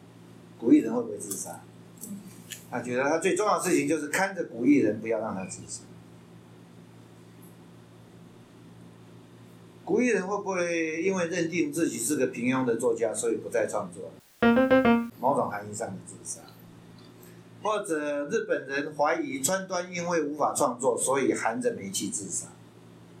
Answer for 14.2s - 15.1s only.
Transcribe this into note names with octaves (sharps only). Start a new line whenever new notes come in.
A#3
C4
C4
A#3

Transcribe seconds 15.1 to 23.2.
某种含义上的自杀，或者日本人怀疑川端因为无法创作，所以含着煤气自杀，